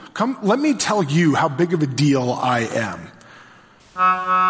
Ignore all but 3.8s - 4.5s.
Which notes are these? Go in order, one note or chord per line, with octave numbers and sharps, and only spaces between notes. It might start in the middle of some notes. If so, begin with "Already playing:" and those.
F#3
F#3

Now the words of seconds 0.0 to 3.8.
Come, let me tell you how big of a deal I am.